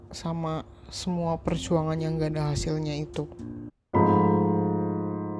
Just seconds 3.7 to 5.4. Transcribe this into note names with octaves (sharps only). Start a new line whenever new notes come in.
G#2 F3 A3 B5